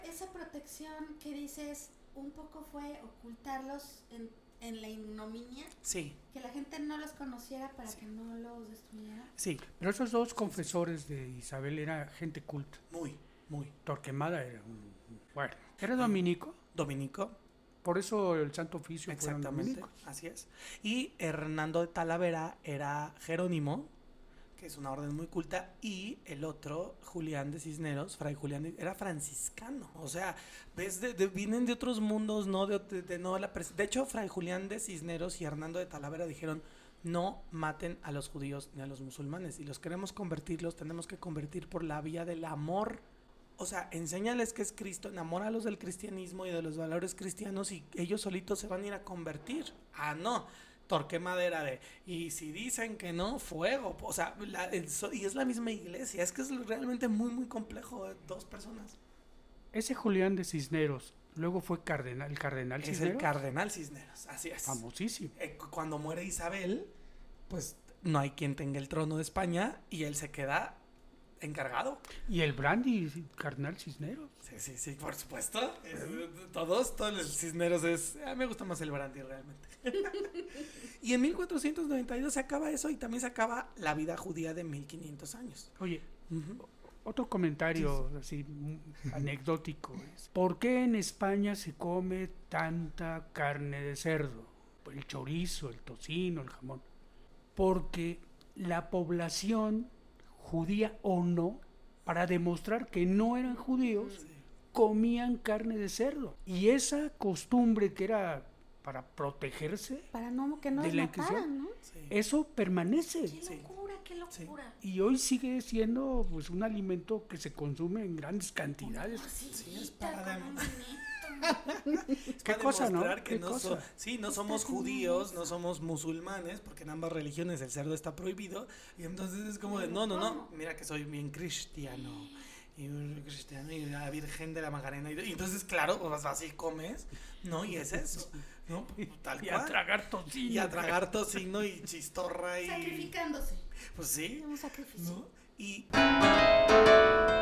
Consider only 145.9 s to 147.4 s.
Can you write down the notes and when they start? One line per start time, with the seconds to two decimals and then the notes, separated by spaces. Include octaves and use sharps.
145.93 C4 C#4 E4 A#4 B4
146.21 G3 G#3 D#4 E4 G#4
146.34 C5 D#5
146.68 G#3 A3 B3 C4 D#4 F4
146.86 E4 F#4 B4 D5
147.28 C5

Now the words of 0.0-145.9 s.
esa protección que dices un poco fue ocultarlos en, en la ignominia, Sí, que la gente no los conociera para que no los destruyera. sí, Pero esos dos confesores de Isabel era gente culta. muy, muy. Torquemada era un... Bueno, era dominico. Dominico, Por eso el Santo Oficio Exactamente, así es. Y Hernando de Talavera era Jerónimo, que es una orden muy culta, y el otro, Julián de Cisneros, Fray Julián, de- era franciscano. O sea, ves, de- de- vienen de otros mundos, no de, no la De hecho, Fray Julián de Cisneros y Hernando de Talavera dijeron, no maten a los judíos ni a los musulmanes. Si los queremos convertirlos, tenemos que convertir por la vía del amor O sea, enséñales que es Cristo, enamóralos del cristianismo y de los valores cristianos y ellos solitos se van a ir a convertir. Ah, no, torque madera de. Y si dicen que no, fuego. O sea, la- el y es la misma iglesia. Es que es realmente muy, muy complejo. eh, Dos personas. Ese Julián de Cisneros, luego fue cardenal, el cardenal Es el Cisneros. cardenal Cisneros, así es. Famosísimo. Eh, cu- cuando muere Isabel, pues no hay quien tenga el trono de España y él se queda encargado. Y el Brandy, cardenal Cisneros. Sí, sí, sí, por supuesto. Todos, todos los cisneros es. ah, me gusta más el brandy realmente. y en 1492 se acaba eso y también se acaba la vida judía de 1500 años. Oye, otro comentario así mm, anecdótico es, ¿por qué en España se come tanta carne de cerdo? El chorizo, el tocino, el jamón. Porque la población, judía o no, para demostrar que no eran judíos, comían carne de cerdo. Y esa costumbre que era para protegerse, Para no que no ¿De la mataran, ¿no? Sí. eso permanece. Qué locura, qué locura. Y hoy sigue siendo pues un alimento que se consume en grandes cantidades. Sí, es para con ¿Qué para cosa, no? demostrar que ¿Qué no cosa? so- sí, no somos judíos, no somos musulmanes, porque en ambas religiones el cerdo está prohibido. Y entonces es como de, no, no, no, mira que soy bien cristiano. Y cristiano y la Virgen de la Macarena. Y, y entonces, claro, pues así comes, ¿no? Y es eso, ¿no? Tal Y a cual. tragar tocino. Y a tragar tocino y chistorra y... Sacrificándose. Pues sí. Un sacrificio. ¿no? Y,